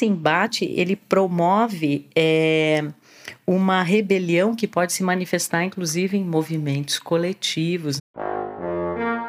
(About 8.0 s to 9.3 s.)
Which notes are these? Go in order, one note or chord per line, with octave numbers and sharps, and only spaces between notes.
G#1
F2
A#3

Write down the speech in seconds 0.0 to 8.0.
embate ele promove é, uma rebelião que pode se manifestar, inclusive, em movimentos coletivos,